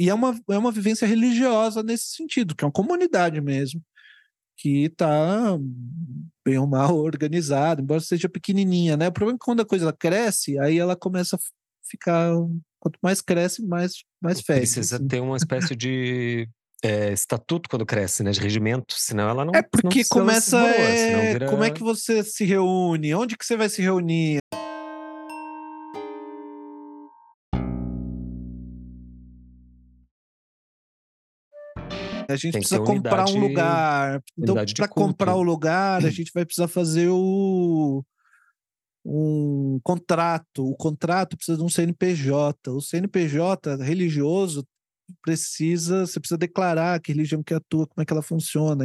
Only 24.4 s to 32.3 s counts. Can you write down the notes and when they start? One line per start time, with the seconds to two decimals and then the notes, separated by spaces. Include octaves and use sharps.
24.52 D#4 C#5 E5 A5 C6 G6
25.30 A#5
25.94 D4 G#4 G5
27.53 B1 C3
31.53 D5
31.76 F1 F#2 D#3 D5
31.91 A#1 G#2 F#3 G4 D5
32.12 A3 C4 D#5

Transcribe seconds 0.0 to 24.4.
E é uma, é uma vivência religiosa nesse sentido, que é uma comunidade mesmo, que está bem ou mal organizada, embora seja pequenininha, né? O problema é que quando a coisa cresce, aí ela começa a ficar. Quanto mais cresce, mais, mais fede. Precisa assim. ter uma espécie de é, estatuto quando cresce, né? De regimento, senão ela não. É porque não começa. É, vira... Como é que você se reúne? Onde que você vai se reunir?